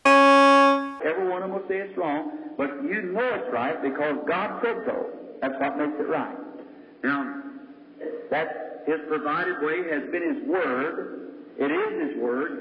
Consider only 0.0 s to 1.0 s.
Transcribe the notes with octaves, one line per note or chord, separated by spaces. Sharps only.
C#4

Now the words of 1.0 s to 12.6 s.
Every one of them will say it's wrong. But you know it's right because God said so. That's what makes it right. Now, that His provided way has been His Word. It is His Word.